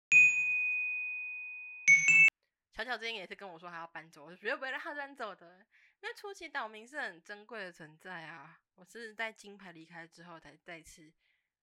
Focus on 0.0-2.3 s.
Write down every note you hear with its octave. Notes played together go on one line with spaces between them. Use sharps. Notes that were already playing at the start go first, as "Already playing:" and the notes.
D#7
C#7
E7